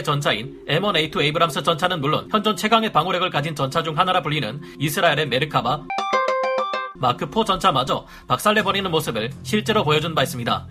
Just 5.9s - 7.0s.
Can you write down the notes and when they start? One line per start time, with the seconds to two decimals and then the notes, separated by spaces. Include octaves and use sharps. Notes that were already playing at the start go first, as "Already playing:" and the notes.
Already playing: G5
5.98 D6
6.13 C5
6.28 C5
6.43 G5
6.58 D6
6.73 C5